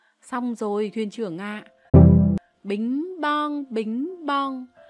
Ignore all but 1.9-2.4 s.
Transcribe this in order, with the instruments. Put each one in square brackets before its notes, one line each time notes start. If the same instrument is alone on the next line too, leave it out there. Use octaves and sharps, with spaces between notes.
[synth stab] F2 C3 E3 G3